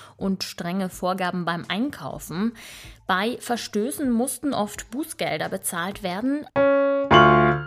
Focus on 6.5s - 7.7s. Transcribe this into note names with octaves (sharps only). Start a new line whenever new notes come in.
C#4
D2 F4 C6 C#6 F6 F#7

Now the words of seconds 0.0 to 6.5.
und strenge Vorgaben beim Einkaufen. Bei Verstößen mussten oft Bußgelder bezahlt werden.